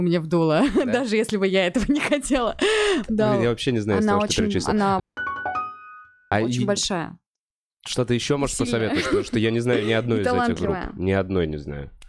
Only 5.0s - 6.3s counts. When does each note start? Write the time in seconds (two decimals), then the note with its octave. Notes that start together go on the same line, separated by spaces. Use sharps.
5.17 F#6
5.26 C#6
5.36 F#6
5.45 F#5
5.55 D#6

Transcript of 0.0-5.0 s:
мне вдула. Даже если бы я этого не хотела. Да. Блин, я вообще не знаю, Она того, что очень, она